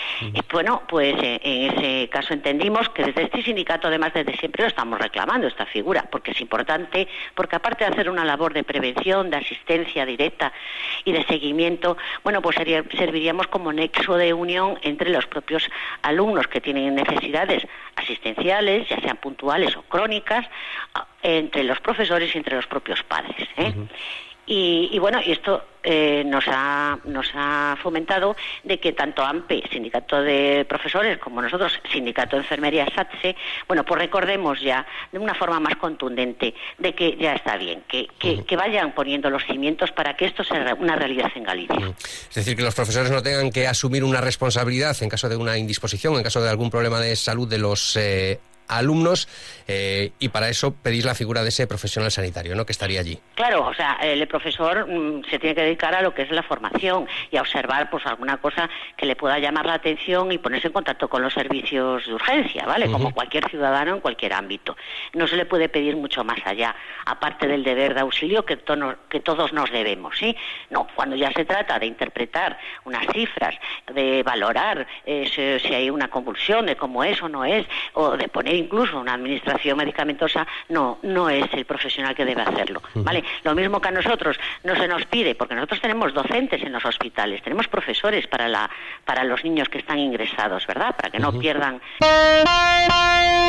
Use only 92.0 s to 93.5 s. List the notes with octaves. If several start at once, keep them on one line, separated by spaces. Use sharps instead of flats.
D#4
F4
F4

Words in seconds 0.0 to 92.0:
Y bueno, pues eh, en ese caso entendimos que desde este sindicato, además desde siempre lo estamos reclamando esta figura, porque es importante, porque aparte de hacer una labor de prevención, de asistencia directa y de seguimiento, bueno, pues serviríamos como nexo de unión entre los propios alumnos que tienen necesidades asistenciales, ya sean puntuales o crónicas, entre los profesores y entre los propios padres. ¿eh? y, bueno, y esto eh, nos, ha, nos ha fomentado de que tanto AMPE, Sindicato de Profesores, como nosotros, Sindicato de Enfermería SATSE, bueno, pues recordemos ya de una forma más contundente de que ya está bien, que, que, vayan poniendo los cimientos para que esto sea una realidad en Galicia. Es decir, que los profesores no tengan que asumir una responsabilidad en caso de una indisposición, en caso de algún problema de salud de los eh, alumnos eh, y para eso pedís la figura de ese profesional sanitario, ¿no? Que estaría allí. Claro, o sea, el profesor mm, se tiene que dedicar a lo que es la formación y a observar pues alguna cosa que le pueda llamar la atención y ponerse en contacto con los servicios de urgencia, ¿vale? Como cualquier ciudadano en cualquier ámbito. No se le puede pedir mucho más allá, aparte del deber de auxilio que, que todos nos debemos, ¿sí? No, cuando ya se trata de interpretar unas cifras, de valorar eh, si, si hay una convulsión, de cómo es o no es, o de poner incluso una administración medicamentosa, no, no es el profesional que debe hacerlo. ¿vale? Lo mismo que a nosotros no se nos pide, porque nosotros tenemos docentes en los hospitales, tenemos profesores para, la, para los niños que están ingresados, ¿verdad? Para que no pierdan